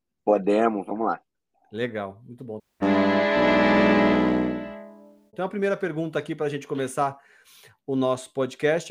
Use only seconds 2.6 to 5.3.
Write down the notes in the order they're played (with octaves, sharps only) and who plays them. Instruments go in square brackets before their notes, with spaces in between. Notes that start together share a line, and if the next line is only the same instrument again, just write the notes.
[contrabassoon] G2 [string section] G#3 D4 E4
[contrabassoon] B1